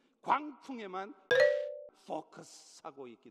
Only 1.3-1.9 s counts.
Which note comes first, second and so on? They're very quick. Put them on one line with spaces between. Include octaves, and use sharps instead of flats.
B4 C5 D5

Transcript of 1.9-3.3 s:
포커스하고 있기